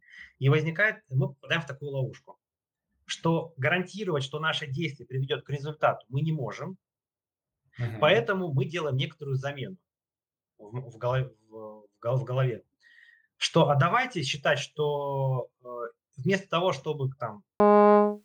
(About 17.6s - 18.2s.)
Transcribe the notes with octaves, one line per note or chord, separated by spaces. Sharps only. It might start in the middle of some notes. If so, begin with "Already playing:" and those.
Already playing: G#3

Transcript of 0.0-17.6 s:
И возникает, мы попадаем в такую ловушку что гарантировать, что наше действие приведет к результату, мы не можем. Угу. Поэтому мы делаем некоторую замену в, в, голове, в, в голове. Что, а давайте считать, что э, вместо того, чтобы там